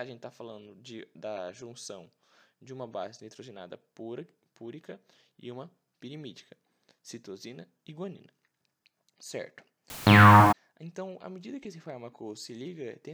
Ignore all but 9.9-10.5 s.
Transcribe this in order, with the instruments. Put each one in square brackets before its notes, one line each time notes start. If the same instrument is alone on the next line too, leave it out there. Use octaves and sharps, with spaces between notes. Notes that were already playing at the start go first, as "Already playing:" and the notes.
[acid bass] G#2